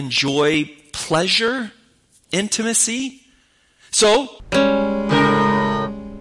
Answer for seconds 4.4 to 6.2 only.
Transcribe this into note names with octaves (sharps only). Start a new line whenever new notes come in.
G3 G#3 C#4
A2 C#3 A#4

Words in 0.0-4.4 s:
enjoy pleasure, intimacy. So,